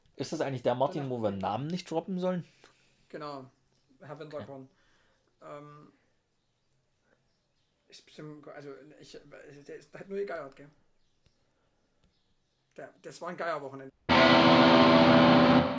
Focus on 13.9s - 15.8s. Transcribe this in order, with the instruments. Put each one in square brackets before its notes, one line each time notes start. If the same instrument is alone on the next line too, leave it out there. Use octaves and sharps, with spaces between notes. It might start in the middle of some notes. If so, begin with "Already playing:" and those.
[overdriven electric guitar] E2 C3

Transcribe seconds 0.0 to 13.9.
Ist das eigentlich der Martin, wo wir Namen nicht droppen sollen? Genau, Herr Winterkorn. Ähm, ist bestimmt, also ich, der, ist, der hat nur gegeiert, gell? Der, das war ein Geierwochenende.